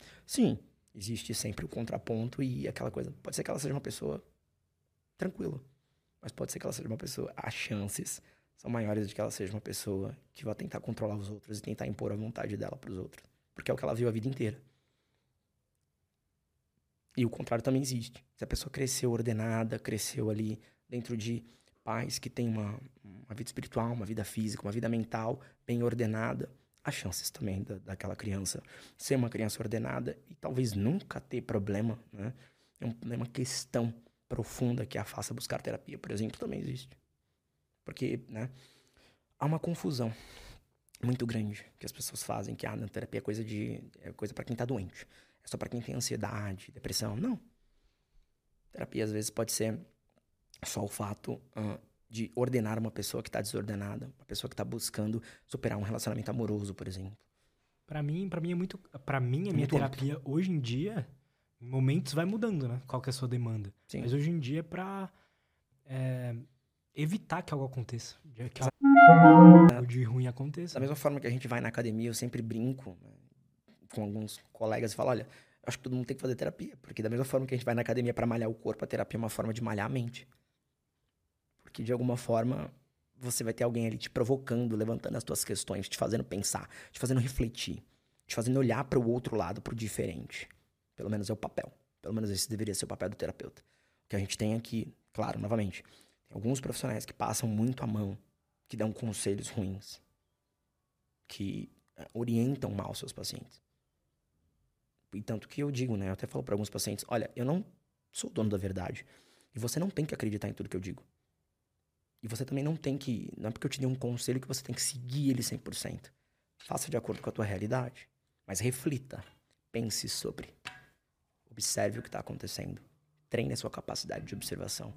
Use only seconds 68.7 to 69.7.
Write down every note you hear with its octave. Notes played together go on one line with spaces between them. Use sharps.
C#4
F5
E3
D#4
F3
E4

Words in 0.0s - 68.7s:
Sim, existe sempre o contraponto e aquela coisa. Pode ser que ela seja uma pessoa tranquila, mas pode ser que ela seja uma pessoa. As chances são maiores de que ela seja uma pessoa que vai tentar controlar os outros e tentar impor a vontade dela para os outros. Porque é o que ela viu a vida inteira. E o contrário também existe. Se a pessoa cresceu ordenada, cresceu ali dentro de pais que têm uma, uma vida espiritual, uma vida física, uma vida mental bem ordenada, há chances também da, daquela criança ser uma criança ordenada e talvez nunca ter problema, né? É, é uma questão profunda que a faça buscar terapia, por exemplo, também existe. Porque, né, há uma confusão muito grande que as pessoas fazem, que a ah, terapia é coisa de é coisa para quem tá doente. É só para quem tem ansiedade, depressão. Não. Terapia às vezes pode ser só o fato uh, de ordenar uma pessoa que está desordenada, uma pessoa que está buscando superar um relacionamento amoroso, por exemplo. Para mim, para mim é muito, para mim a minha terapia hoje em dia, em momentos vai mudando, né? Qual que é a sua demanda? Sim. Mas hoje em dia é para é, evitar que algo aconteça, que Exato.